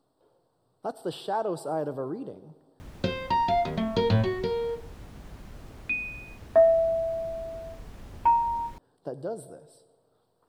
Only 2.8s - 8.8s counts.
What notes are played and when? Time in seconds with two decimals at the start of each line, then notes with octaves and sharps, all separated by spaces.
3.04 C5
3.30 A#5
3.48 F5
3.65 D#2
3.77 A3
3.96 A#4
4.10 A2
4.24 F#4
4.43 A#4
5.89 D#7
6.56 E5
8.25 A#5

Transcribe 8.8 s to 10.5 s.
that does this.